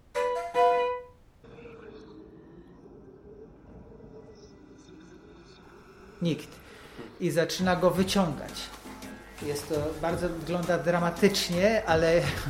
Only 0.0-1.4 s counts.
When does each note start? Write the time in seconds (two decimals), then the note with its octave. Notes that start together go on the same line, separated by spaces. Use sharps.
0.15 B4 D5
0.36 F5
0.55 B4 F5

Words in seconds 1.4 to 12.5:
Nikt. I zaczyna go wyciągać. Jest to bardzo wygląda dramatycznie, ale